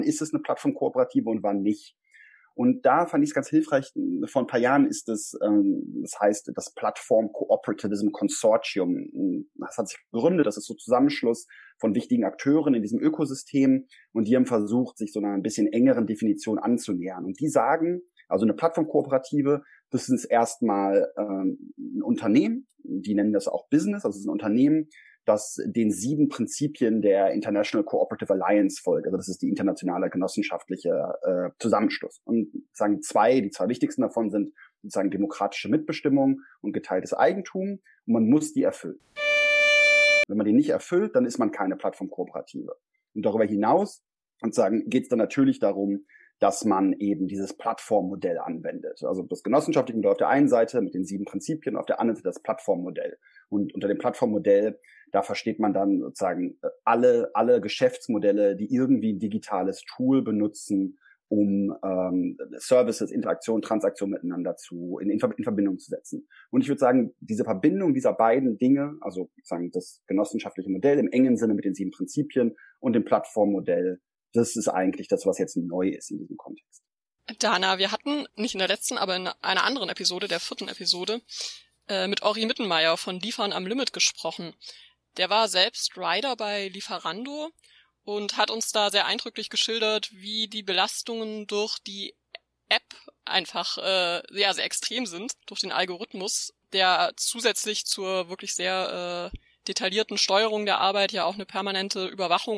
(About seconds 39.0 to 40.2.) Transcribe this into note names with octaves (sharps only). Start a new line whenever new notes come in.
D5